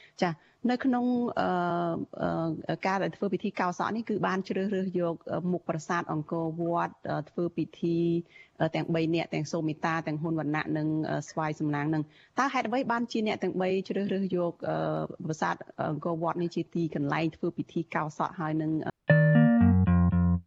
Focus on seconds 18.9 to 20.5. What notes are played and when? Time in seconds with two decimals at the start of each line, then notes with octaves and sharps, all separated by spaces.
19.10 D#3 D5
19.35 A#3
19.61 F#2
19.87 F2
20.12 F2